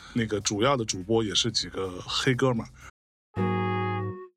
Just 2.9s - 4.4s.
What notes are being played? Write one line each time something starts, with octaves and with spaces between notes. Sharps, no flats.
G#2 F#3 A#3 F#4 G#4 A#4